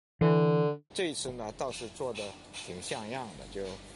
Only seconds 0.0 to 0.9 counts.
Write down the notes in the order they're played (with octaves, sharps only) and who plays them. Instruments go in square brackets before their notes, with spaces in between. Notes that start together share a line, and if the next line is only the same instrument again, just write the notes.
[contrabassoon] D3 [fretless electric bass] E3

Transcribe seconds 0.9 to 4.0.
这次呢，倒是做的挺像样的，就